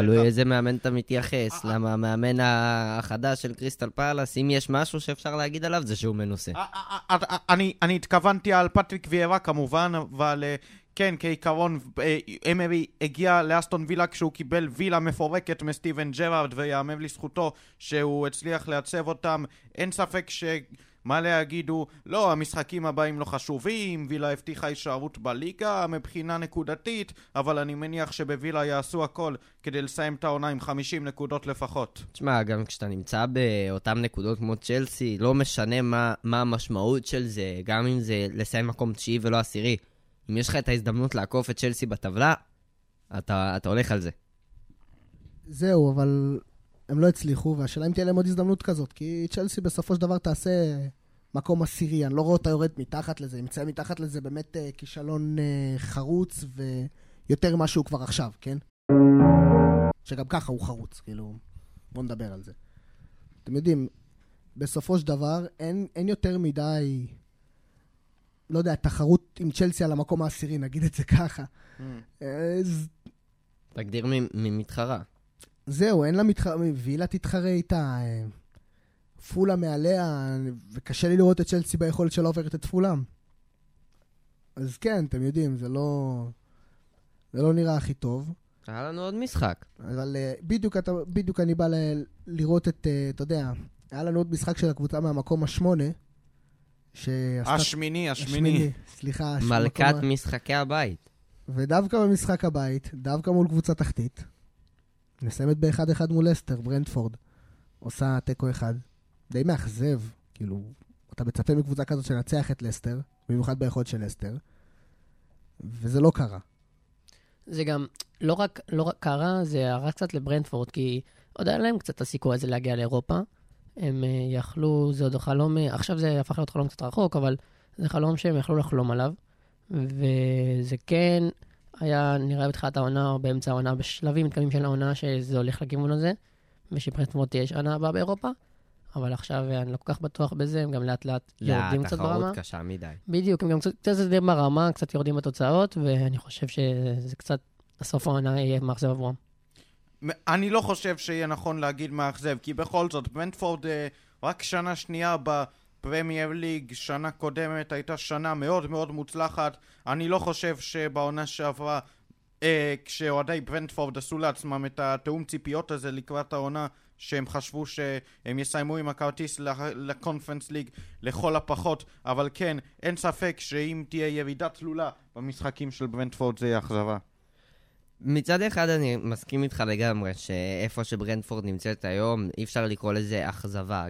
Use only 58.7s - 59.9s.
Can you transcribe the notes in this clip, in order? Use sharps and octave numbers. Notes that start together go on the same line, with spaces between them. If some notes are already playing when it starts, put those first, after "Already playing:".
C#3
E2
A#3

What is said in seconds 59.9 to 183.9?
שגם ככה הוא חרוץ, כאילו, בואו נדבר על זה. אתם יודעים, בסופו של דבר אין, אין יותר מדי לא יודע, תחרות עם צ'לסי על המקום העשירי, נגיד את זה ככה. Mm. אז... תגדיר ממתחרה. זהו, אין לה מתחרה, וילה תתחרה איתה, אה, פולה מעליה, וקשה לי לראות את צ'לסי ביכולת שלה עוברת את פולאם. אז כן, אתם יודעים, זה לא... זה לא נראה הכי טוב. היה לנו עוד משחק. אבל uh, בדיוק, אתה, בדיוק אני בא ל- לראות את, uh, אתה יודע, היה לנו עוד משחק של הקבוצה מהמקום השמונה, שעשתה... השמיני, השמיני. סליחה. מלכת מקום... משחקי הבית. ודווקא במשחק הבית, דווקא מול קבוצה תחתית, נסיימת ב-1-1 מול אסטר, ברנדפורד. עושה תיקו אחד. די מאכזב, כאילו, אתה מצפה מקבוצה כזאת שנצח את לסטר, במיוחד ביכולת של לסטר, וזה לא קרה. זה גם לא רק, לא רק קרה, זה הרס קצת לברנדפורד, כי עוד היה להם קצת הסיכוי הזה להגיע לאירופה. הם אה, יכלו, זה עוד חלום, אה, עכשיו זה הפך להיות חלום קצת רחוק, אבל זה חלום שהם יכלו לחלום עליו. וזה כן היה נראה בתחילת העונה או באמצע העונה, בשלבים מתקדמים של העונה, שזה הולך לכיוון הזה, ושבחצמות תהיה שנה הבאה באירופה. אבל עכשיו אה, אני לא כל כך בטוח בזה, הם גם לאט לאט יורדים קצת ברמה. לא, תחרות קשה מדי. בדיוק, הם גם קצת יורדים ברמה, קצת יורדים בתוצאות, ואני חושב שזה קצת, הסוף העונה יהיה מאכזב עבורם. אני לא חושב שיהיה נכון להגיד מאכזב, כי בכל זאת, ברנדפורד אה, רק שנה שנייה בפרמייר ליג, שנה קודמת הייתה שנה מאוד מאוד מוצלחת. אני לא חושב שבעונה שעברה, אה, כשאוהדי ברנדפורד עשו לעצמם את התיאום ציפיות הזה לקראת העונה, שהם חשבו שהם יסיימו עם הכרטיס לקונפרנס ליג לכל הפחות, אבל כן, אין ספק שאם תהיה ירידה תלולה במשחקים של ברנדפורד זה יהיה אכזבה. מצד אחד אני מסכים איתך לגמרי, שאיפה שברנדפורד נמצאת היום, אי אפשר לקרוא לזה אכזבה,